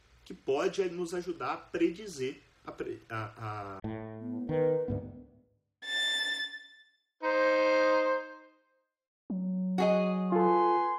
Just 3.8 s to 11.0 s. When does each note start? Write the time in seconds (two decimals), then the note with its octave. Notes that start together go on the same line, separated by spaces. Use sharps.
3.84 A2
4.20 B3
4.49 D#3 B4
4.88 D2 G#2 B3
5.86 A6
7.23 D#4 C5
9.30 F#3
9.78 F#4 G#4 D#5
10.32 F4 A4 B4 G#5 C6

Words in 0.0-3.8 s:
que pode nos ajudar a predizer a, a,